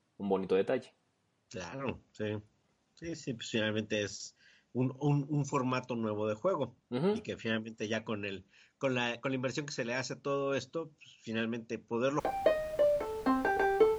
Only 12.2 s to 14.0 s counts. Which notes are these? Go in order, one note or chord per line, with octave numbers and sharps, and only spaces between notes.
G5
D#5
D5
A4
C4
G4
G4
A4